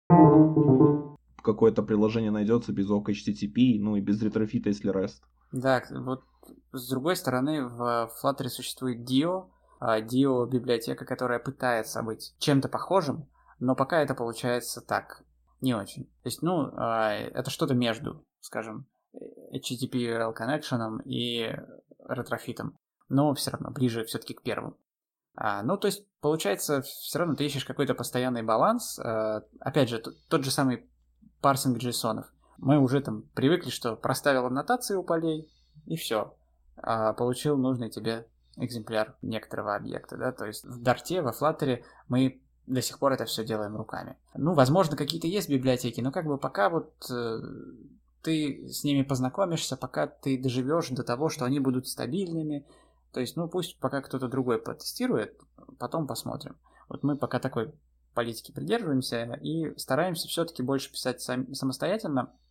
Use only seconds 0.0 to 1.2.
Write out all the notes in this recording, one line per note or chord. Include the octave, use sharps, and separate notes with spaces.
F3
D#3
D3
D#3
D3
C3
D3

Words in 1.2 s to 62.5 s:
какое-то приложение найдется без OK HTTP, ну и без ретрофита, если REST. Да, вот с другой стороны, в Flutter существует Dio, а, Dio библиотека, которая пытается быть чем-то похожим, но пока это получается так, не очень. То есть, ну, а, это что-то между, скажем, HTTP URL connection и Retrofit ом, но все равно ближе все-таки к первому. А, ну, то есть, получается, все равно ты ищешь какой-то постоянный баланс. А, опять же, тот же самый парсинг JSON. Мы уже там привыкли, что проставил аннотации у полей, и все. А получил нужный тебе экземпляр некоторого объекта, да, то есть в Dart е, во Flutter мы до сих пор это все делаем руками. Ну, возможно, какие-то есть библиотеки, но как бы пока вот э, ты с ними познакомишься, пока ты доживешь до того, что они будут стабильными, то есть, ну, пусть пока кто-то другой потестирует, потом посмотрим. Вот мы пока такой политики придерживаемся и стараемся все-таки больше писать сам, самостоятельно,